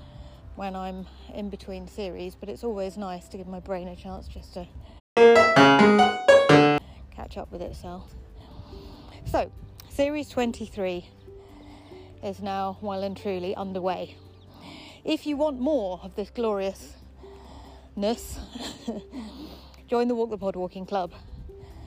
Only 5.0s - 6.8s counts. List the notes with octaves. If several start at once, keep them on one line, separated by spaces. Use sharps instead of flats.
A#3
E5
C#3
G#3
F#5
C#5
D3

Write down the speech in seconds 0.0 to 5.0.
when I'm in between series, but it's always nice to give my brain a chance just to